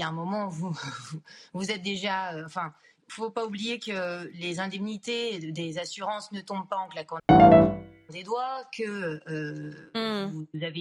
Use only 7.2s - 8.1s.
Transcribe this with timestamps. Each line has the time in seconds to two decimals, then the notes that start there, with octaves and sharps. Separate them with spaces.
7.29 A1 G2 E3 F#5
7.40 F5
7.52 E5